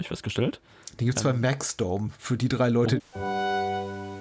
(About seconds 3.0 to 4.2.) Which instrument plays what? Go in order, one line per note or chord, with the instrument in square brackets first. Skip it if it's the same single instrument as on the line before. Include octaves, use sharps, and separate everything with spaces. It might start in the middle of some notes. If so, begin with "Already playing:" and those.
[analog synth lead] G2 [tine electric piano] G3 [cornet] B4 [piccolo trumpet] F#5